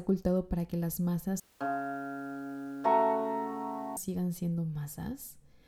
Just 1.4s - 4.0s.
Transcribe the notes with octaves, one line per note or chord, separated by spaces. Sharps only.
C#3
A3 F#4 A#5 C#6